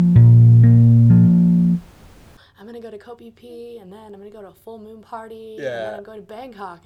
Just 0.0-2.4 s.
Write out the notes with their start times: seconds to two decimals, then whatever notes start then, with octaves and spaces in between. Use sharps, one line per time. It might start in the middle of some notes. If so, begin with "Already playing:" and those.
Already playing: F3 A#3
0.15 A#2
0.63 A#3
1.10 F3